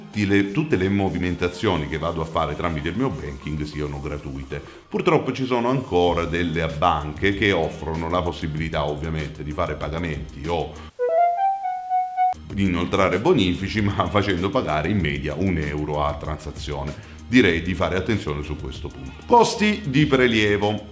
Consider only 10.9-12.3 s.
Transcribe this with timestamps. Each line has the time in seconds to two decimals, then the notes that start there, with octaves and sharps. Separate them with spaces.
10.99 B4
11.09 E5
11.18 F5
11.37 G5
11.63 F#5
11.90 F#5
12.16 F#5